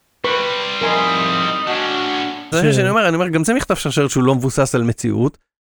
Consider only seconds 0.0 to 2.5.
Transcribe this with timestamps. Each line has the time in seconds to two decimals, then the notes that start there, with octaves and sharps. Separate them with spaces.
0.24 G3 C4 B4 B5 C#6
0.81 F2 D#4 E4 A#4 G#5 C6
1.67 A2 C#4 D4 F#4 A5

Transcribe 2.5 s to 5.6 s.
זה מה שאני מתקשר. אומר, אני אומר גם זה מכתב שרשרת שהוא לא מבוסס על מציאות,